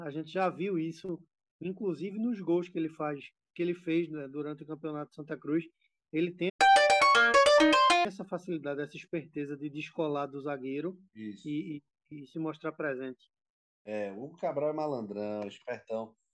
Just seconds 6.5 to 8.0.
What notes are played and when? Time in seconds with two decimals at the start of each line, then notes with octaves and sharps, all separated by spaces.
6.61 G5
6.76 D5
6.90 G5
7.02 C#6
7.15 A#3
7.34 C#5
7.46 D5
7.60 D#4
7.73 C5
7.90 F4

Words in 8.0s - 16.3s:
essa facilidade, essa esperteza de descolar do zagueiro e, e, e se mostrar presente. É, o Hugo Cabral é malandrão, espertão.